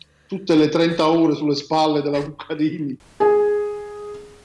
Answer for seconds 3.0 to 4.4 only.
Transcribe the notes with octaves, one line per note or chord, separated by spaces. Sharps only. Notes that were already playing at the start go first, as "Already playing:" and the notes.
G#4